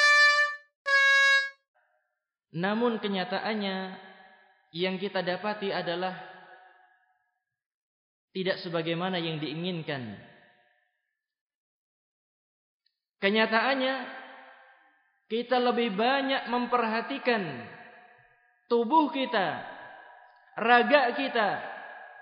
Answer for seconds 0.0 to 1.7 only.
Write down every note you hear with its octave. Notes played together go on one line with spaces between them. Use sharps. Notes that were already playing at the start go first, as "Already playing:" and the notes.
Already playing: D5
C#5